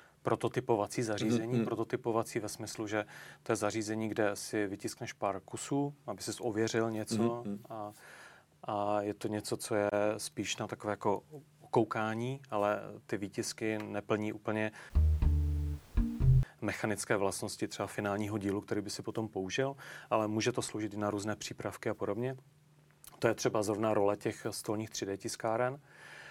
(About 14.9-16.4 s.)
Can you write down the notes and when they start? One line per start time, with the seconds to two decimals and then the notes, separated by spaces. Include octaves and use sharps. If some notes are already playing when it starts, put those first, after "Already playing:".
14.95 D#2
15.22 D#2 D3
15.97 A#3 D4
16.20 D#1 C3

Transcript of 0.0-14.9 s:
prototypovací zařízení. Hmm. Prototypovací ve smyslu, že to je zařízení, kde si vytiskneš pár kusů, aby si ověřil něco hmm. a a je to něco, co je spíš na takové jako koukání, ale ty výtisky neplní úplně